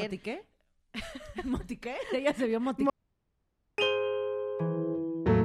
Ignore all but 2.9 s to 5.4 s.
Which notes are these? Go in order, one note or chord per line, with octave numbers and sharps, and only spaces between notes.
G#4 C5 D#7 F7 G7
E3
E2 A2 F#3 A3 A#3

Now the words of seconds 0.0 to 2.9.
¿Motiqué? ¿Motiqué? ¿Ella se vio motiqué?